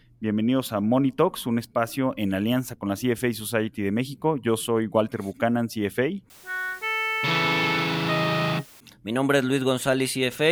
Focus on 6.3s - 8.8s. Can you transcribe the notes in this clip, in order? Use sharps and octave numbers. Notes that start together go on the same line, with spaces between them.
F#4
A4
C#3 E3
D#5